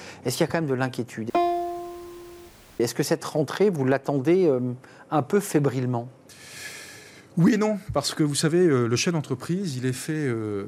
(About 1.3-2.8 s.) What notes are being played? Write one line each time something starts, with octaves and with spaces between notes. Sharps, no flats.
F4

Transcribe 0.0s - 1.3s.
est-ce qu'il y a quand même de l'inquiétude?